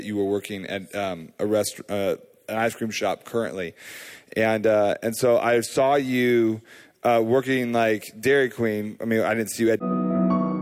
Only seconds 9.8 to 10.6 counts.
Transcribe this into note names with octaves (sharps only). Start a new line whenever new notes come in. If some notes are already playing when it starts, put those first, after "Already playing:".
Already playing: D#3 F#3 B3 E4 D#6
D#3
F#3 B3 E4
D#3 C#6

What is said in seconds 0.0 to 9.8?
you were working at um, a rest, uh, an ice cream shop currently, and uh, and so I saw you uh, working like Dairy Queen. I mean, I didn't see you at